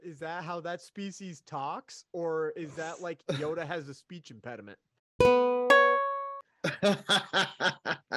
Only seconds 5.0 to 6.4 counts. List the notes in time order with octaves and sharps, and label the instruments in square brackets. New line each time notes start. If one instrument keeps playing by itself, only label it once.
[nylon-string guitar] B3 B4
[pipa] C#5